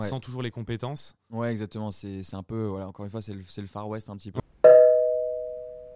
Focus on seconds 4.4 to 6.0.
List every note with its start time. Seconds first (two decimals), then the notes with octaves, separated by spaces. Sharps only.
4.64 B4 D#5